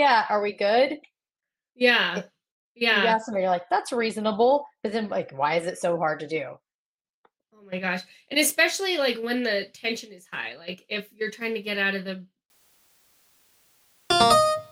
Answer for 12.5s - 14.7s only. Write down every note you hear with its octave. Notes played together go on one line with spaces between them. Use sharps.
F4
A#3
D#5